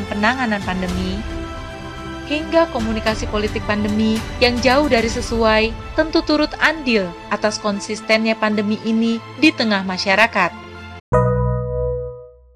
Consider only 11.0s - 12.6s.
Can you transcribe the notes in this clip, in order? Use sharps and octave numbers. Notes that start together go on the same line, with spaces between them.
B1 B4 D#5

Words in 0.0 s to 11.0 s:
penanganan pandemi, hingga komunikasi politik pandemi yang jauh dari sesuai tentu turut andil atas konsistennya pandemi ini di tengah masyarakat.